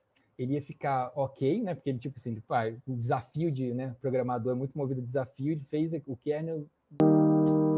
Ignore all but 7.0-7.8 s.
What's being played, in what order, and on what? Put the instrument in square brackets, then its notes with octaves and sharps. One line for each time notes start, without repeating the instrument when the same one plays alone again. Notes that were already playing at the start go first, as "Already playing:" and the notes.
Already playing: [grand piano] D#3 G3 A#3 D#4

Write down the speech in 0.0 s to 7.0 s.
ele ia ficar ok, né? Porque ele, tipo assim, o desafio de né, programador é muito movido a desafio, ele fez o kernel